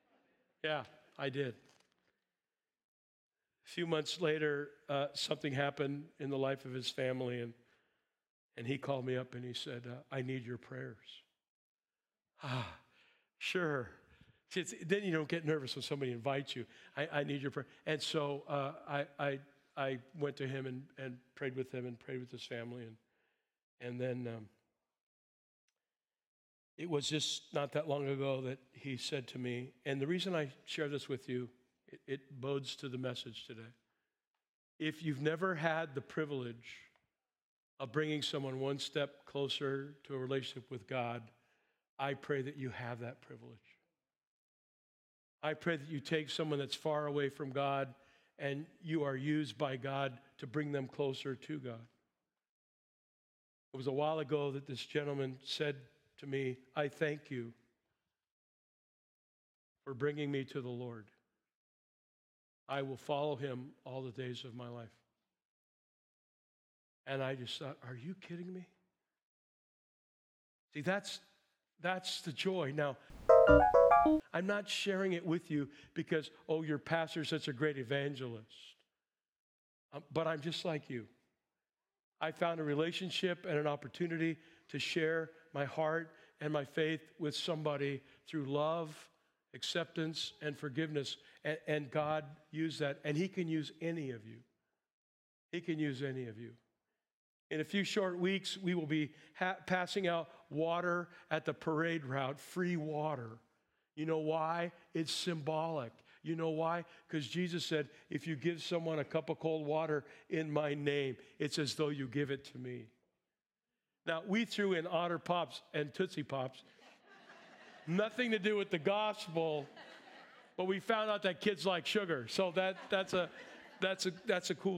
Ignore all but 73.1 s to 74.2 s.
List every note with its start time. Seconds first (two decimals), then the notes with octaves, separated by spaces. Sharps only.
73.29 A#4 C5 D#5 E5
73.47 B1 D4 B4 D5 D#5 F6
73.60 F#5 G#5
73.74 B4 C#5 E5
73.91 F5 G#5 D6
74.06 D#4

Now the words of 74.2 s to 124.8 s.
I'm not sharing it with you because, oh, your pastor's such a great evangelist. Um, but I'm just like you. I found a relationship and an opportunity to share my heart and my faith with somebody through love, acceptance, and forgiveness. And, and God used that. And He can use any of you. He can use any of you. In a few short weeks, we will be ha- passing out water at the parade route, free water. You know why? It's symbolic. You know why? Because Jesus said, if you give someone a cup of cold water in my name, it's as though you give it to me. Now, we threw in Otter Pops and Tootsie Pops. Nothing to do with the gospel, but we found out that kids like sugar. So that, that's a that's a, that's a cool